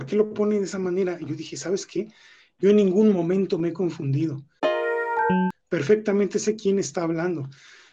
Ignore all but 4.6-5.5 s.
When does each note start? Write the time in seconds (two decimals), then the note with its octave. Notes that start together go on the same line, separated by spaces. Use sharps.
4.63 F4 G#4 A#4 D#5
5.17 A5 G6
5.30 F#3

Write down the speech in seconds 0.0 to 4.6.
qué lo pone de esa manera? Y yo dije, ¿sabes qué? Yo en ningún momento me he confundido,